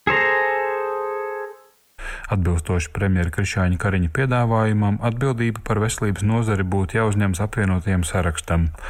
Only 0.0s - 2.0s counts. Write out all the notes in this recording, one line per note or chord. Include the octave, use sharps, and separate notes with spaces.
G#4 A4 C5 A#5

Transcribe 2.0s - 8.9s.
Atbilstoši premjera Krišāņa Kariņa piedāvājumam, atbildība par veselības nozari būtu jāuzņems apvienotajiem sarakstam.